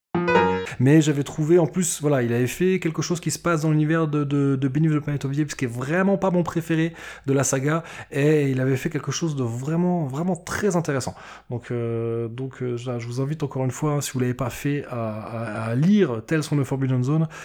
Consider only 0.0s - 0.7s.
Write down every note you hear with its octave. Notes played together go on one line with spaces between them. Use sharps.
F3
B4
F#2 A#4